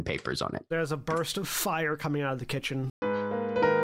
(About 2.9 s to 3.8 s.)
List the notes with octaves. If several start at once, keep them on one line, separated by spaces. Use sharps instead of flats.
G#2 B4
A#3
B4
D#3 A#4